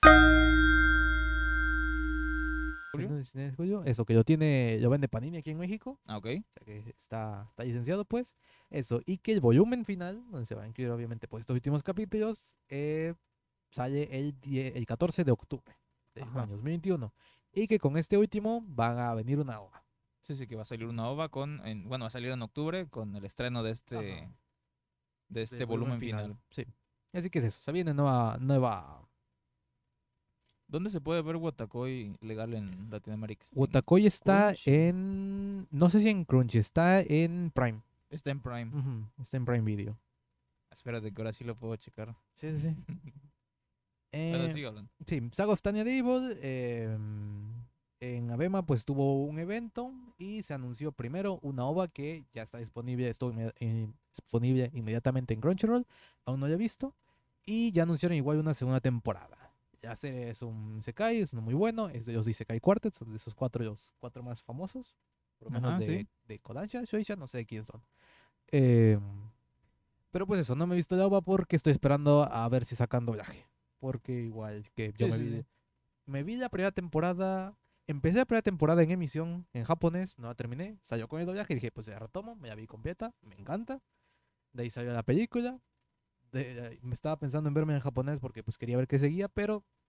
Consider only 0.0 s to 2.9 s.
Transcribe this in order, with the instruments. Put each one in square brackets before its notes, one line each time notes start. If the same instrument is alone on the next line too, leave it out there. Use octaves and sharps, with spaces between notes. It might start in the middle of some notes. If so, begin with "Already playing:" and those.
[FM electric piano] A1 D#4 C7 [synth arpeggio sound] D#5 F#5 D#6 [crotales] F6 G6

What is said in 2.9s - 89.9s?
final del 16 de julio. Eso, que lo tiene, lo vende Panini aquí en México. Ah, ok. O sea que está, está licenciado, pues. Eso. Y que el volumen final, donde se va a incluir obviamente pues estos últimos capítulos, eh, sale el, die- el 14 de octubre del Ajá. año 2021. Y que con este último van a venir una ova. Sí, sí, que va a salir una ova con, en- bueno, va a salir en octubre con el estreno de este, Ajá. de este volumen final. Sí. Así que es eso, se viene nueva, nueva ¿Dónde se puede ver Watakoi legal en Latinoamérica? Wotakoi está en. No sé si en Crunchy, está en Prime. Está en Prime. Está en Prime Video. Espérate, que ahora sí lo puedo checar. Sí, sí, sí. Bueno, Eh, sigue hablando. sí, Saga of Tanya Devil. eh, en Abema, pues tuvo un evento y se anunció primero una OVA que ya está disponible, estuvo inme- eh, disponible inmediatamente en Crunchyroll. Aún no la he visto. Y ya anunciaron igual una segunda temporada. Ya sé, es un Sekai, es uno muy bueno. Es de los Isekai Quartet, son de esos cuatro, los cuatro más famosos. Por lo menos Ajá, de, sí. de Kodansha, Shoisha, no sé de quién son. Eh, pero pues eso, no me he visto la OVA porque estoy esperando a ver si sacan doblaje. Porque igual que yo Sí, me, sí, vi, sí. me vi la primera temporada. Empecé la primera temporada en emisión en japonés, no la terminé. Salió con el doblaje y dije, pues ya retomo, me la vi completa, me encanta. De ahí salió la película. De- me estaba pensando en verme en japonés porque pues quería ver qué seguía, pero